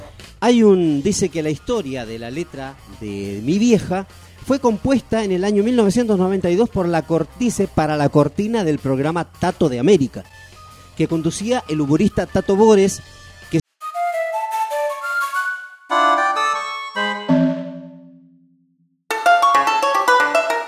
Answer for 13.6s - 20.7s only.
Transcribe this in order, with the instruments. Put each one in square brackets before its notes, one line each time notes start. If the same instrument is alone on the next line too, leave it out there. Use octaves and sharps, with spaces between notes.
[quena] D#6
F5
E5
A5
A5
D5
C#6
F6
C#6
F#6
[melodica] D4 E4 F4 F#5
D5 G5
A4 D5 D#6 E6
C#6
G#3 C5 B5
[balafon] E3 F3 C4 D5
[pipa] A4
F5
C#6
C#3
A4
C#5
G4
B4
D3
E5
A#4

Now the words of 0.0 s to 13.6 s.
Hay un, dice que la historia de la letra de mi vieja fue compuesta en el año 1992 por la cortice para la cortina del programa Tato de América, que conducía el humorista Tato Bores, que